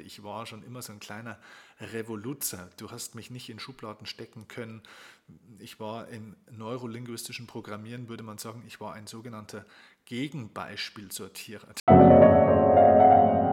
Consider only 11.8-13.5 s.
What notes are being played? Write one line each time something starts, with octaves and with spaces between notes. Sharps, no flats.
F#1 F2 C#3 F#3 E5 F#5
D5 E5
C#5 D#5
C#5 D#5
D5 E5
C5 D5
D#5 F5
D#5 F5
E5 F#5
F5 G5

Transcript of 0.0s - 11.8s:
Ich war schon immer so ein kleiner Revoluzer. Du hast mich nicht in Schubladen stecken können. Ich war im neurolinguistischen Programmieren, würde man sagen, ich war ein sogenannter Gegenbeispielsortierer.